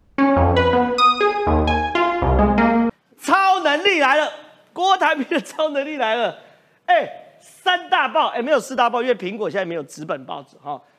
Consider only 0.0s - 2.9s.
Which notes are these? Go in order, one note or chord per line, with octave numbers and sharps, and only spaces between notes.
C#4
F2
B4
B3
D#6
G#4
D#2
G#5
F4
C2
G#3
A#3